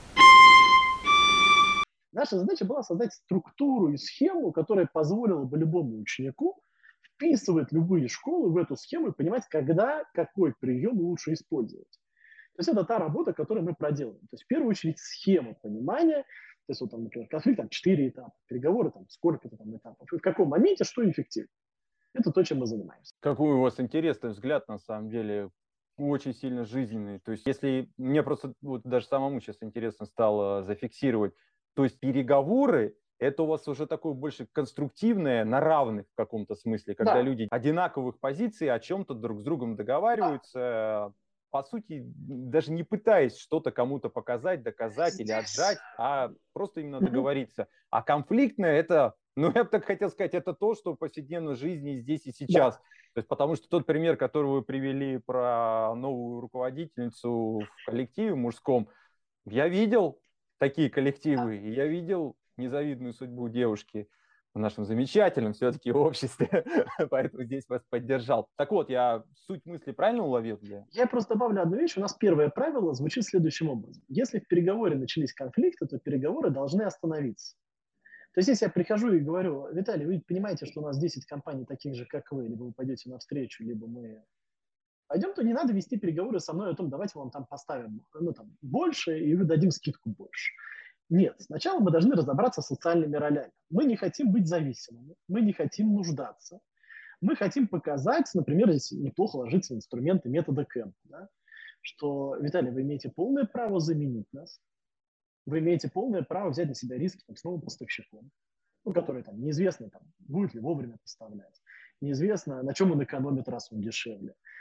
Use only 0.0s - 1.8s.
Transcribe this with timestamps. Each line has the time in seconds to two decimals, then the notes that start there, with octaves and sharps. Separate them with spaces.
0.18 C6
1.07 D6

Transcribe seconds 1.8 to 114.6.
Наша задача была создать структуру и схему, которая позволила бы любому ученику вписывать любые школы в эту схему и понимать, когда какой прием лучше использовать. То есть это та работа, которую мы проделаем. То есть в первую очередь схема понимания, то есть вот там, например, конфликт, там, 4 этапа, переговоры, там, сколько-то там этапов, и в каком моменте что эффективно. Это то, чем мы занимаемся. Какой у вас интересный взгляд, на самом деле, очень сильно жизненные. То есть если мне просто вот даже самому сейчас интересно стало зафиксировать, то есть переговоры это у вас уже такое больше конструктивное, на равных в каком-то смысле, когда да. люди одинаковых позиций о чем-то друг с другом договариваются, да. по сути, даже не пытаясь что-то кому-то показать, доказать Здесь... или отжать, а просто именно договориться. А конфликтное это, ну, я бы так хотел сказать, это то, что в повседневной жизни здесь и сейчас. Да. То есть, потому что тот пример, который вы привели про новую руководительницу в коллективе мужском, я видел такие коллективы, и я видел незавидную судьбу девушки в нашем замечательном все-таки обществе, поэтому здесь вас поддержал. Так вот, я суть мысли правильно уловил? Я? я просто добавлю одну вещь. У нас первое правило звучит следующим образом. Если в переговоре начались конфликты, то переговоры должны остановиться. То есть, если я прихожу и говорю, Виталий, вы понимаете, что у нас 10 компаний таких же, как вы, либо вы пойдете навстречу, либо мы пойдем, то не надо вести переговоры со мной о том, давайте вам там поставим ну, там, больше, и дадим скидку больше. Нет, сначала мы должны разобраться с социальными ролями. Мы не хотим быть зависимыми, мы не хотим нуждаться. Мы хотим показать, например, здесь неплохо ложится инструменты метода Кэмп, да, что, Виталий, вы имеете полное право заменить нас, вы имеете полное право взять на себя риски там, с новым поставщиком, ну, который там неизвестно, там, будет ли вовремя поставлять, неизвестно, на чем он экономит, раз он дешевле.